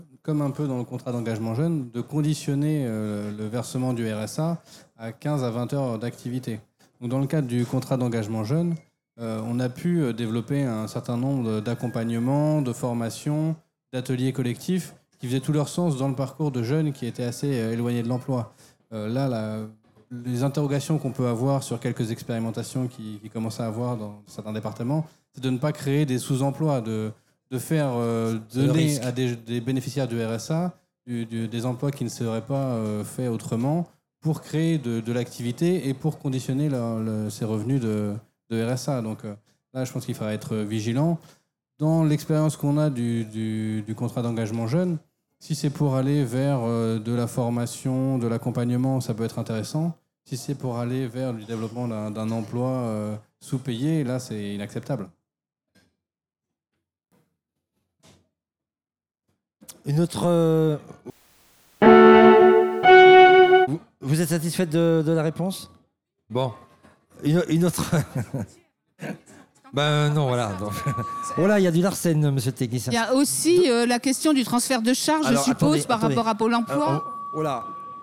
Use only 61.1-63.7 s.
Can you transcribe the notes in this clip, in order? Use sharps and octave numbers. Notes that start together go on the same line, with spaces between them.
A3 F#4
F#4 F#5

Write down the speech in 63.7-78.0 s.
vous, êtes satisfaite de, de la réponse? Bon. Une, une autre. ben non, voilà. donc. oh là, il y a du Larsen, monsieur le technicien. Il y a aussi euh, la question du transfert de charge, Alors, je suppose, attendez, par attendez. rapport à Pôle emploi. Euh, oh, oh là.